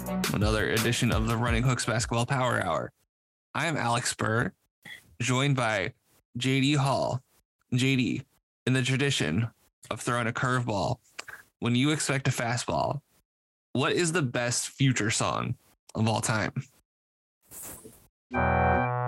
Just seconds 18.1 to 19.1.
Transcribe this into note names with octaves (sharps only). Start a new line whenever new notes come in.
E2 B2 F#3 G5
B2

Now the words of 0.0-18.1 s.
another edition of the Running Hooks Basketball Power Hour. I am Alex Burr, joined by JD Hall. JD, in the tradition of throwing a curveball when you expect a fastball, what is the best future song of all time?